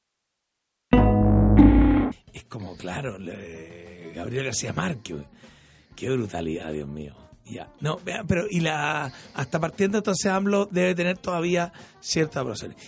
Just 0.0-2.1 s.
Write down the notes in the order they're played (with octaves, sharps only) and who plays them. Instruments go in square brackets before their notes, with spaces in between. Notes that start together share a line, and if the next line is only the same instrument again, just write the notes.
[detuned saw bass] G#1 [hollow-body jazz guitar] G#2 B3
[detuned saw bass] A1
[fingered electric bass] F#1 C4 D4